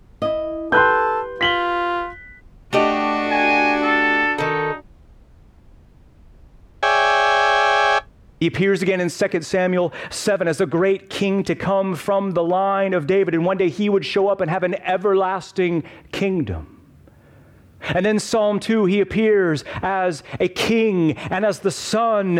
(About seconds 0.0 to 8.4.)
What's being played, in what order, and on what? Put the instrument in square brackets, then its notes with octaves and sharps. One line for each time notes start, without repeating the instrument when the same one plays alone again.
[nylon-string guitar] E4 D#5
[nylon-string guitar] G4 B4 [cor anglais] A4 [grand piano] C6 F#6 G6
[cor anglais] F4 [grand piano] B6 F#7 G7
[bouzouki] A3 G4 D#5 [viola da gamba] D4 F#4
[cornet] G#5
A4
[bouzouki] D#3 A4 [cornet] D#4
[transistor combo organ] G#4 C#5 D5 E5 G5 G#5